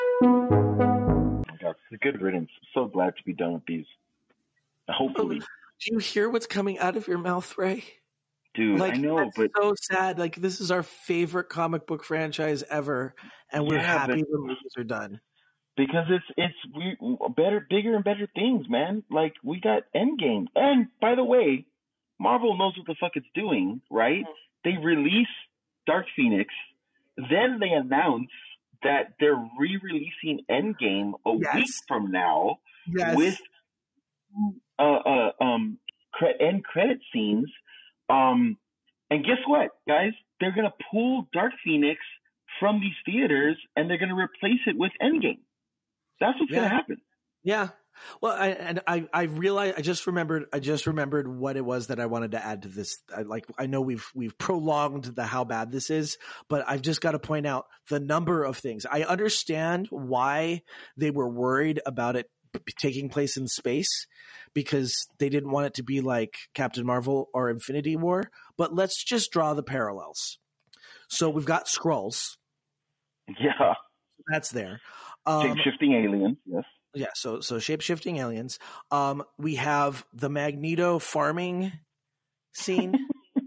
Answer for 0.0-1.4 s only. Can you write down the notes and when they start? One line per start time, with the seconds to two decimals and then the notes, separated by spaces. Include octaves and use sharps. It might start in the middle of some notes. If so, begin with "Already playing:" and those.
Already playing: B4
0.21 B3
0.50 G#2
0.79 B3
1.07 G#1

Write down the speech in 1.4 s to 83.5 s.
my god, it's a good riddance. so glad to be done with these. Hopefully, oh, Do you hear what's coming out of your mouth, Ray? Dude. Like I know, that's but so sad. Like this is our favorite comic book franchise ever, and we're Yeah, happy but- the movies are done. because it's it's we better, bigger and better things, man. Like we got Endgame, and by the way, Marvel knows what the fuck it's doing, right? They release Dark Phoenix, then they announce that they're re-releasing Endgame a Yes. week from now Yes. with uh, uh um cre- end credit scenes. Um, and guess what, guys? They're gonna pull Dark Phoenix from these theaters and they're gonna replace it with Endgame. That's what's Yeah. gonna happen. Yeah. Well, I, and I, I realized, I just remembered, I just remembered what it was that I wanted to add to this. I, like, I know we've, we've prolonged the how bad this is, but I've just got to point out the number of things. I understand why they were worried about it taking place in space because they didn't want it to be like Captain Marvel or Infinity War, but let's just draw the parallels. So we've got Skrulls. Yeah. That's there. Um, Shape shifting aliens, yes. yeah, so so shape shifting aliens. Um, we have the Magneto farming scene,